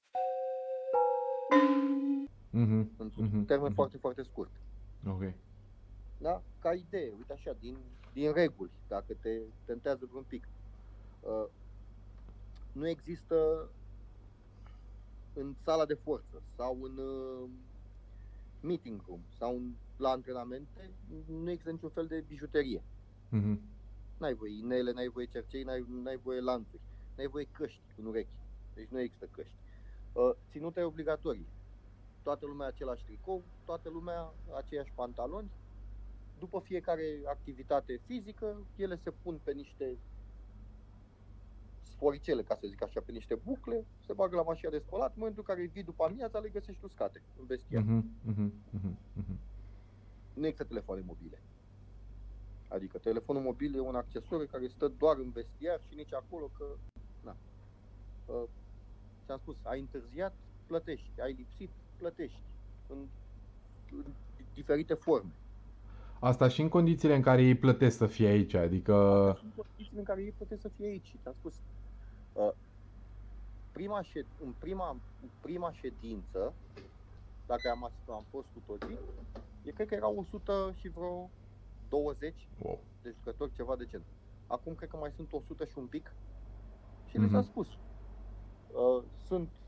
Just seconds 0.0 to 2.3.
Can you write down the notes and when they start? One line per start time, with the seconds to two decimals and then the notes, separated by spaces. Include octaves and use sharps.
0.15 C5 F#5
0.93 B4 G#5 A#5
1.51 C#4 D4 C5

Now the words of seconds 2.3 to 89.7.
Mhm. Într-un Mhm. termen Mhm. foarte, foarte scurt. Ok. Da? Ca idee, uite așa, din, din reguli, dacă te tentează vreun pic. Uh, nu există în sala de forță sau în uh, meeting room sau în, la antrenamente, nu există niciun fel de bijuterie. Mhm. N-ai voie inele, n-ai voie cercei, n-ai, n-ai voie lanțuri, n-ai voie căști în urechi. Deci nu există căști. Uh, ținute obligatorii. Toată lumea același tricou, toată lumea aceiași pantaloni. După fiecare activitate fizică, ele se pun pe niște sforicele, ca să zic așa, pe niște bucle, se bagă la mașina de spălat, în momentul în care vii după amiaza, le găsești uscate în vestiar. Mhm. Mhm. Mhm. Mhm. nu există telefoane mobile. Adică telefonul mobil e un accesoriu care stă doar în vestiar și nici acolo că, na. Uh, ți-am spus, ai întârziat, plătești, ai lipsit, plătești. În, în diferite forme. Asta și în condițiile în care ei plătesc să fie aici, adică... Sunt condițiile în care ei puteți să fie aici. Și ți-am spus, uh, prima șed, în, prima, în prima ședință, dacă am, as- am fost cu toții, e cred că erau 100 și vreo 20 Wow. de jucători, ceva de genul. Acum cred că mai sunt 100 și un pic și li s-a Mhm. spus. Uh, sunt